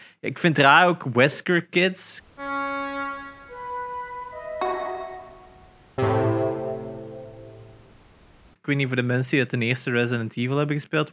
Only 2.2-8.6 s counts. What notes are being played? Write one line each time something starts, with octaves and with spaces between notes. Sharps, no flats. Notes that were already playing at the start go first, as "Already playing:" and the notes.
C#4
B4 B5
D#5 E5
F#4
A2 C3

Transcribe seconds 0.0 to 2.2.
ik vind raar ook Wesker Kids.